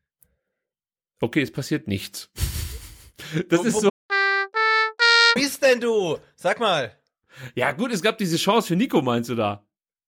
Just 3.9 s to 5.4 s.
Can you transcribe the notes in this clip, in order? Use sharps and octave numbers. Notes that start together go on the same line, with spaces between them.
G4
A4
A#4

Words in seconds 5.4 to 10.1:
bist denn du? Sag mal. Ja gut, es gab diese Chance für Nico, meinst du da?